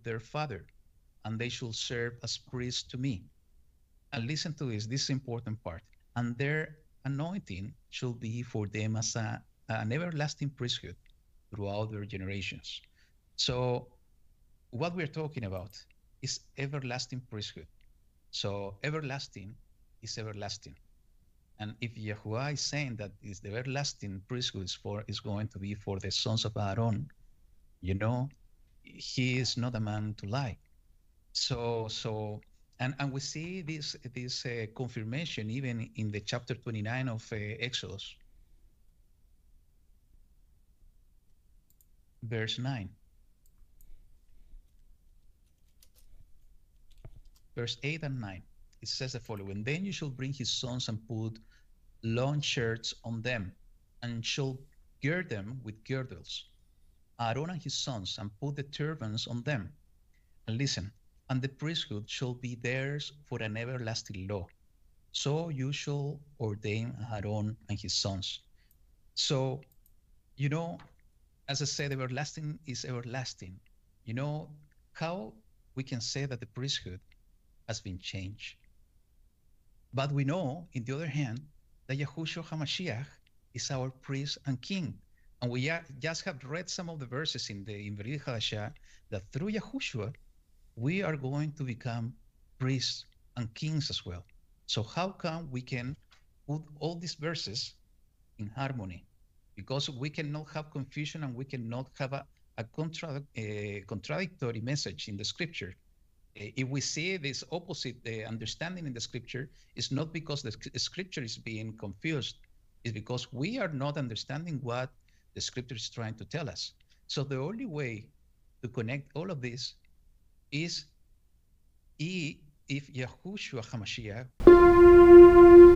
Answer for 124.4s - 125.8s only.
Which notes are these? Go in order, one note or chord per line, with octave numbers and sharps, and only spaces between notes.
F4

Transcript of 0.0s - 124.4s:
their father, and they shall serve as priests to me. And listen to this, this important part. And their anointing shall be for them as a, an everlasting priesthood throughout their generations. So, what we're talking about is everlasting priesthood. So, everlasting is everlasting. And if Yahuwah is saying that is the everlasting priesthood is for is going to be for the sons of Aaron, you know, he is not a man to lie. So so and and we see this this uh, confirmation even in the chapter 29 of uh, Exodus verse 9. Verse 8 and 9, it says the following Then you shall bring his sons and put long shirts on them, and shall gird them with girdles. Aaron and his sons, and put the turbans on them. And listen, and the priesthood shall be theirs for an everlasting law. So you shall ordain Aaron and his sons. So, you know, as I said, everlasting is everlasting. You know how we can say that the priesthood has been changed. But we know, in the other hand, that Yahushua HaMashiach is our priest and king. And we just have read some of the verses in the in Brit Hadashah that through Yahushua, we are going to become priests and kings as well. So how come we can put all these verses in harmony? because we cannot have confusion and we cannot have a, a, contra, a contradictory message in the scripture. Uh, if we see this opposite understanding in the scripture, it's not because the scripture is being confused, it's because we are not understanding what the scripture is trying to tell us. So the only way to connect all of this is if Yahushua HaMashiach